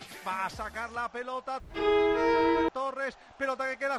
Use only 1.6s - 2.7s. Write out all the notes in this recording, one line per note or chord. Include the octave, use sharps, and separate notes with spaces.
E4 G#4
A#4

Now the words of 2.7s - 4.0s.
Torres, pelota que queda